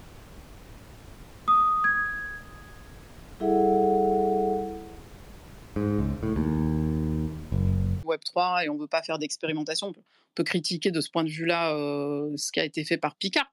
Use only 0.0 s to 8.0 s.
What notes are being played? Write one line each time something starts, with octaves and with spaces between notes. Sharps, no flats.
D#6
G#6
G3 E4 G#4 A4 E5 F#5
G#2
C#2
A2
D#2
F#1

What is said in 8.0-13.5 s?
Web 3 et on veut pas faire d'expérimentation. On, peut critiquer de ce point de vue-là euh, ce qui a été fait par Picard,